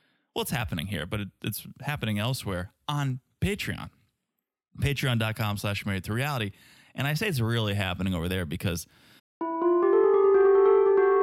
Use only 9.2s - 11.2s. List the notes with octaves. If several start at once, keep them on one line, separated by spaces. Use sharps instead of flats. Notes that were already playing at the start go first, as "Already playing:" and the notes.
E4
F4
G4
A4
G#4
G4
G4
F#4
G4
A4
A4
G4
F#4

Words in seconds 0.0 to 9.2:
Well, it's happening here, but it, it's happening elsewhere on Patreon. Patreon.com slash married to reality. And I say it's really happening over there because